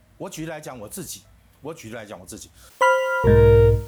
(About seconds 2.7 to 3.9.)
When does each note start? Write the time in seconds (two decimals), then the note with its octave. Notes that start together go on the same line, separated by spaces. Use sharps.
2.81 C5 B5 F6
3.24 B1 G#2 A#4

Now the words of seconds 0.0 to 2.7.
我举例来讲，我自己。我举例来讲，我自己，